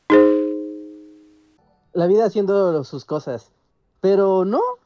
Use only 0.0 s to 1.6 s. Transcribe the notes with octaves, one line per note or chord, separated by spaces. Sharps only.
D#4 G#4 C5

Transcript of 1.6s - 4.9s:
la vida haciendo sus cosas. Pero no,